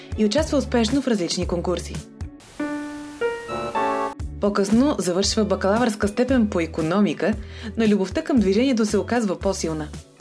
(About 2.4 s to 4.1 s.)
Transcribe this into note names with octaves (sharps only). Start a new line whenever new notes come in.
D4
A#4
D2 A#2 E6
A3 C#4 G4 C#5 A5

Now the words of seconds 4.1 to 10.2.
По-късно завършва бакалавърска степен по економика, но любовта към движението се оказва по-силна.